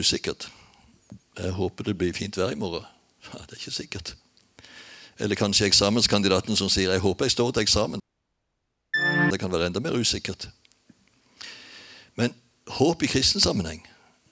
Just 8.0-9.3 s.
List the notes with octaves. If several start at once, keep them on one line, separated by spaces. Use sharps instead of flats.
D3 F3 A6